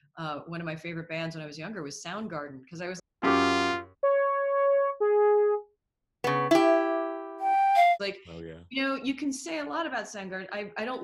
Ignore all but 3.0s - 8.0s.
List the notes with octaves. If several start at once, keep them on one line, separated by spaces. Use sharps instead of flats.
F#2 F4 G4
C#5
G#4
C#3 B3
E4 G4
G5
F5